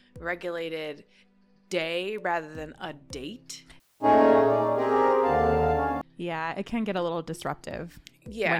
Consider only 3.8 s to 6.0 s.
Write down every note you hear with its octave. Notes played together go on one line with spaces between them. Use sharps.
A#2 A3 C#4 D#4 G#4
D5
C4 G4 G#4 A#4
D#2 D3 F5 A5
C#4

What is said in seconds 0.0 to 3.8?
regulated day rather than a date.